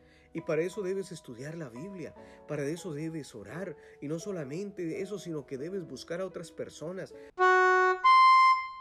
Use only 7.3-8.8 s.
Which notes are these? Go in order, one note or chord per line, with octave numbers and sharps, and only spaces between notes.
F#4
C6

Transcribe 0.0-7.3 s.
Y para eso debes estudiar la Biblia, para eso debes orar. Y no solamente eso, sino que debes buscar a otras personas,